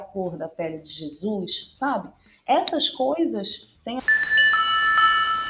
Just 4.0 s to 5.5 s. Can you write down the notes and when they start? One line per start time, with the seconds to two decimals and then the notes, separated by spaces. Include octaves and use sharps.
4.08 A6
4.23 A6
4.38 F#7
4.53 E6
4.68 E6
4.83 E6
4.98 E6
5.13 E6
5.27 E6